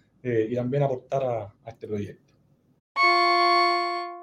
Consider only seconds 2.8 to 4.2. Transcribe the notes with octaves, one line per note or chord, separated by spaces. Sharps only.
F4 C#6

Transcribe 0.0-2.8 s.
y también aportar a, este proyecto.